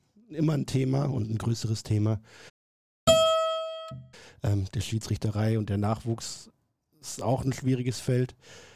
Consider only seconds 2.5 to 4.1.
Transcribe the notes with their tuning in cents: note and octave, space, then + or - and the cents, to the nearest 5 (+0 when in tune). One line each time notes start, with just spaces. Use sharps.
E5 -35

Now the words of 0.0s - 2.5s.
immer ein Thema und ein größeres Thema.